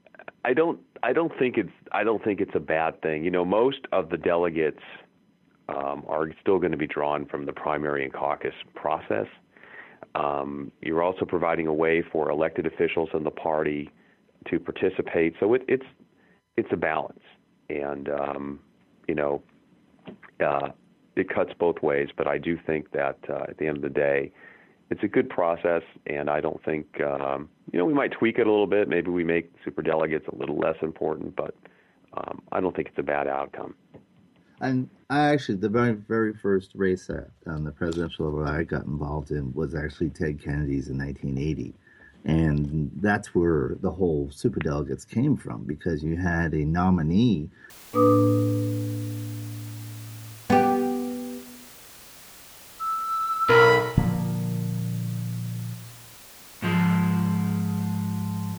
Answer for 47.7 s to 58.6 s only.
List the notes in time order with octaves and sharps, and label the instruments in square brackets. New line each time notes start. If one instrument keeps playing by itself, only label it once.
[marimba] A2 A#3 D4 B4 D6 D#6
[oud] B3 G4
[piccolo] E6
[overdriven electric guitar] B1 [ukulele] A#4 [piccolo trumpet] B5
[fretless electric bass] A#2 D3 F3 A#3
[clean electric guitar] G#2 F3 G#3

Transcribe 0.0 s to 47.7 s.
I don't I don't think it's I don't think it's a bad thing. You know, most of the delegates um, are still going to be drawn from the primary and caucus process. Um, you're also providing a way for elected officials in the party to participate. So it, it's it's a balance, and um, you know, uh, it cuts both ways. But I do think that uh, at the end of the day, it's a good process, and I don't think um, you know we might tweak it a little bit. Maybe we make super delegates a little less important, but um, I don't think it's a bad outcome. And I actually, the very very first race that on the presidential level I got involved in was actually Ted Kennedy's in 1980, and that's where the whole super delegates came from because you had a nominee